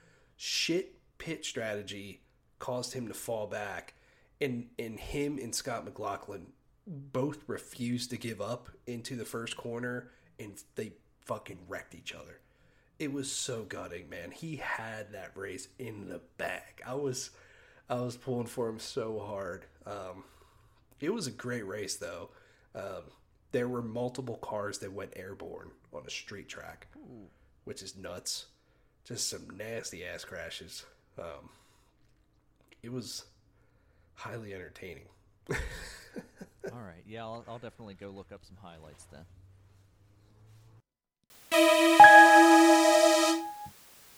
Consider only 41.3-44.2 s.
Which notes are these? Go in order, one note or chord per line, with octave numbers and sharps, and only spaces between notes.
E4 D#5
G#5 G#6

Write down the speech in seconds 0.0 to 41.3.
Shit pit strategy caused him to fall back, and and him and Scott McLaughlin both refused to give up into the first corner, and they fucking wrecked each other. It was so gutting, man. He had that race in the bag. I was, I was pulling for him so hard. Um, it was a great race, though. Um, there were multiple cars that went airborne on a street track, which is nuts. Just some nasty ass crashes. Um, it was highly entertaining. All right. Yeah, I'll, I'll definitely go look up some highlights then.